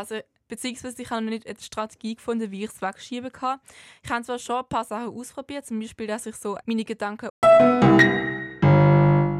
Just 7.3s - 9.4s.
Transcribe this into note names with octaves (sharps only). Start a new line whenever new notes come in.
E5
B3
C2
A#6
G1